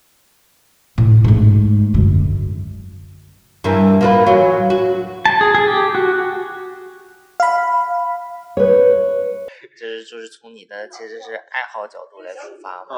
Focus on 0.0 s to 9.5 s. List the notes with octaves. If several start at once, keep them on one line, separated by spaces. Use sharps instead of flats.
A2
G#2 A3
F#2 D3
G2 E3 A#3
A#3 F4 B4
E3 F#3
F#4
A5
G#4
G#4
G4
F#4
F5 B5
B4 C#5